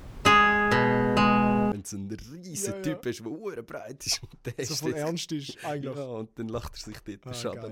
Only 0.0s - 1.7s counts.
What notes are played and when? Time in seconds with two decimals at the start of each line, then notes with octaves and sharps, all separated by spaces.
0.25 G#3 G#4
0.71 B2
1.17 G#3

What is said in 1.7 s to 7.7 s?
wenn so ein riesiger Ja, ja. Typ ist, der uhr breit ist und der So ist voll ernst ist, eigentlich. Ja, und dann lacht er sich dort Ah, Schaden